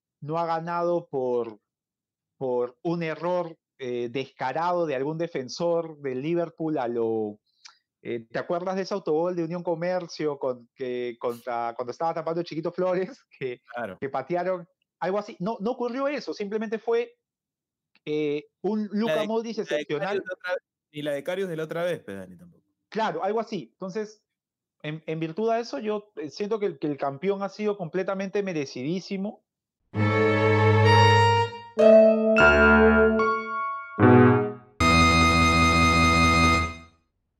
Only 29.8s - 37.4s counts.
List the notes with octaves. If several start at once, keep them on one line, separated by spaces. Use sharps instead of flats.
G#2 A4 C#5
A#4 A#5
A3 D#5 E5
D2 F6 E7
C#6
G#2 B2 G#3
E2 D#6 C7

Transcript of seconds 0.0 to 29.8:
no ha ganado por, por un error eh, descarado de algún defensor del Liverpool a lo... eh, ¿Te acuerdas de ese autogol de Unión Comercio con, que, contra, cuando estaba tapando Chiquito Flores? Que, claro. que patearon algo así. No, no ocurrió eso, simplemente fue eh, un Luka de- Modric excepcional. Ni la de Carius de la otra vez, pues, Dani, tampoco. Claro, algo así. Entonces, en, en virtud de eso, yo siento que que el campeón ha sido completamente merecidísimo.